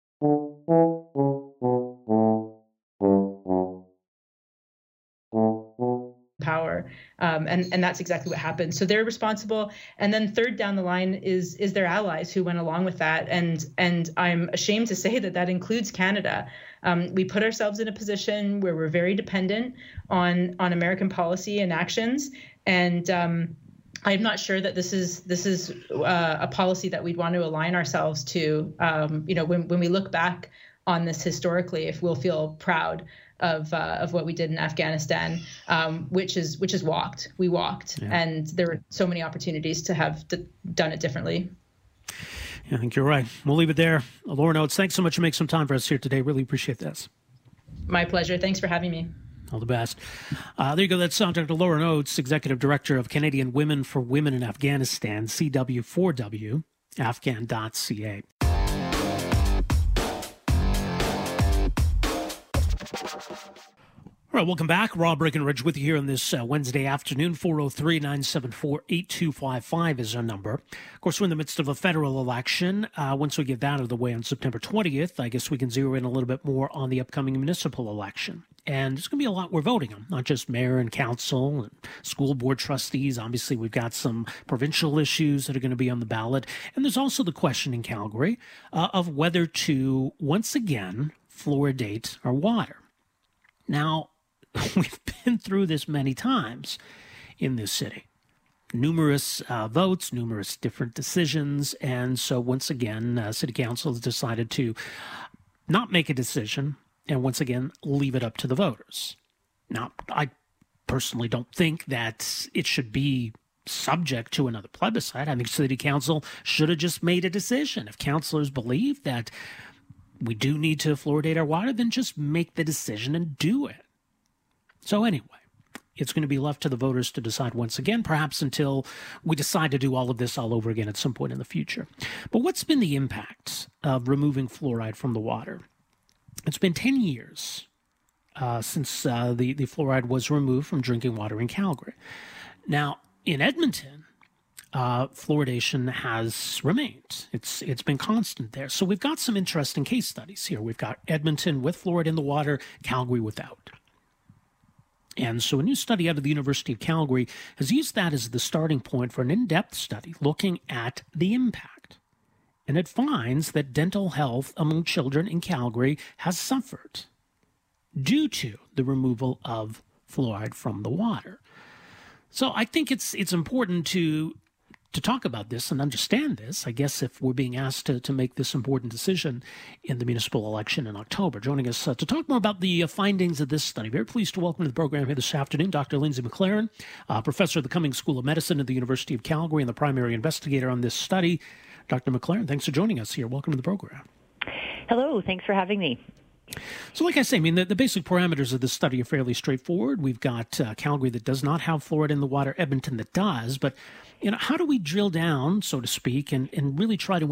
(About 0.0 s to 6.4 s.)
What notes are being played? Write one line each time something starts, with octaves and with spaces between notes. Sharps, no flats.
D3
E3
C#3
B2
A2
G2
F#2
A2
B2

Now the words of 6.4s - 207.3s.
power, um, and and that's exactly what happened. So they're responsible. And then third down the line is is their allies who went along with that, and and I'm ashamed to say that that includes Canada. Um, we put ourselves in a position where we're very dependent on on American policy and actions, and um, I'm not sure that this is this is uh, a policy that we'd want to align ourselves to. Um, you know, when when we look back on this historically, if we'll feel proud of uh, of what we did in Afghanistan, um, which is which is walked. We walked, yeah. and there were so many opportunities to have d- done it differently. I think you're right. We'll leave it there. Lauryn Oates, thanks so much for making some time for us here today. Really appreciate this. My pleasure. Thanks for having me. All the best. Uh, there you go. That's uh, Dr. Lauryn Oates, Executive Director of Canadian Women for Women in Afghanistan, CW4W, afghan.ca. All right, welcome back. Rob Breckenridge with you here on this uh, Wednesday afternoon. 403 974 8255 is our number. Of course, we're in the midst of a federal election. Uh, once we get that out of the way on September 20th, I guess we can zero in a little bit more on the upcoming municipal election. And there's going to be a lot we're voting on, not just mayor and council and school board trustees. Obviously, we've got some provincial issues that are going to be on the ballot. And there's also the question in Calgary uh, of whether to once again fluoridate our water. Now, we've been through this many times in this city. Numerous uh, votes, numerous different decisions. And so, once again, uh, City Council has decided to not make a decision and once again leave it up to the voters. Now, I personally don't think that it should be subject to another plebiscite. I think City Council should have just made a decision. If councilors believe that we do need to fluoridate our water, then just make the decision and do it. So, anyway, it's going to be left to the voters to decide once again, perhaps until we decide to do all of this all over again at some point in the future. But what's been the impact of removing fluoride from the water? It's been 10 years uh, since uh, the, the fluoride was removed from drinking water in Calgary. Now, in Edmonton, uh, fluoridation has remained. It's it's been constant there. So we've got some interesting case studies here. We've got Edmonton with fluoride in the water, Calgary without. And so a new study out of the University of Calgary has used that as the starting point for an in-depth study looking at the impact. And it finds that dental health among children in Calgary has suffered due to the removal of fluoride from the water. So I think it's it's important to to talk about this and understand this, I guess, if we're being asked to, to make this important decision in the municipal election in October. Joining us uh, to talk more about the uh, findings of this study, very pleased to welcome to the program here this afternoon Dr. Lindsay McLaren, uh, professor of the Cummings School of Medicine at the University of Calgary and the primary investigator on this study. Dr. McLaren, thanks for joining us here. Welcome to the program. Hello, thanks for having me. So, like I say, I mean, the, the basic parameters of this study are fairly straightforward. We've got uh, Calgary that does not have fluoride in the water, Edmonton that does. But, you know, how do we drill down, so to speak, and, and really try to